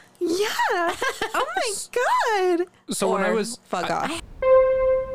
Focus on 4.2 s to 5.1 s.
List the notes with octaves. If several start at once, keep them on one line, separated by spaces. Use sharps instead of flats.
C5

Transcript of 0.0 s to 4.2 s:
yeah, oh my god. So when I was- fuck off. I off.